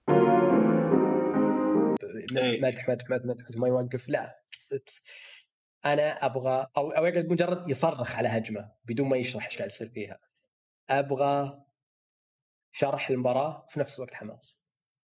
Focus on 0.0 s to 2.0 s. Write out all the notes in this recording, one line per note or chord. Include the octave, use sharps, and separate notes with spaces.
D3 F#3 A#3 C#4 F4
E3 A3 C4
G3 C4 D#4 F#4
D#3 G#3 C4 D#4
D#3 G3 A#3 D#4 G4